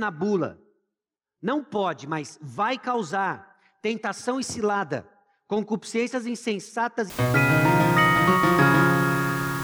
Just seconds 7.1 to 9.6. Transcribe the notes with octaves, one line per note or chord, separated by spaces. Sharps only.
B2
C#3 F6 B6 D#7
D#3
F3 A#5
F3
D#6 A#6 C#7 F#7
F3
F#3 C#6
F3
C#3 F6 G#6
F3